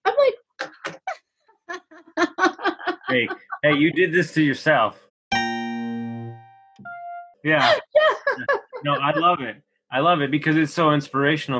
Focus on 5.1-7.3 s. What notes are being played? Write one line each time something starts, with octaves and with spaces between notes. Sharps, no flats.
A#2 G5 A#5
F5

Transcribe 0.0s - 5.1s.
I'm like, hey, hey, you did this to yourself.